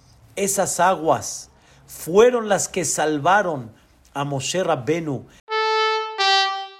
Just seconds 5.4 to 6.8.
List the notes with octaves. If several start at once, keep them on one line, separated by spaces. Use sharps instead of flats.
A4
G4